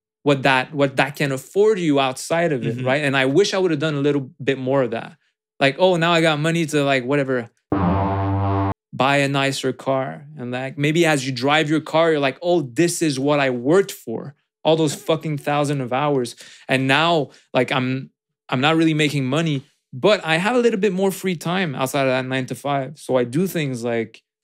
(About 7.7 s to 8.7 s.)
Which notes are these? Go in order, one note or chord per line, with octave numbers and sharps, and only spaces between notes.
G2
F2
G2